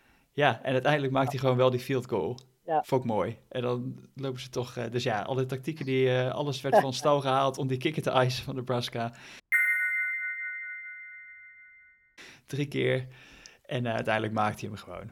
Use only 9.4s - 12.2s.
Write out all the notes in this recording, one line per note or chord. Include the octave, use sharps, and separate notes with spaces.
F#6 A#6 C7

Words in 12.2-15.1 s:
Drie keer. En uiteindelijk maakte hij hem gewoon.